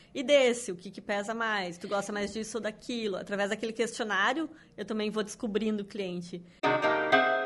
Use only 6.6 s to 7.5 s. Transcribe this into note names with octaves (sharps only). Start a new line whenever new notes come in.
C3 D#3 G#3 D4 F#4
A2 F#3 A#3 D#4 G4
C4 G#4 C5 E5 F#5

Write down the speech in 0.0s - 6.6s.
e desse, o que, que pesa mais, tu gosta mais disso ou daquilo. Através daquele questionário, eu também vou descobrindo o cliente.